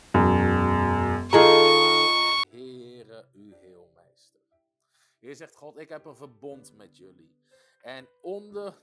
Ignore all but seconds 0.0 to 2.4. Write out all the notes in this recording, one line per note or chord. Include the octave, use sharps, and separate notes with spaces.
E1 F#2
D#3 F4 G#4 A4 D#5 A#5 C#6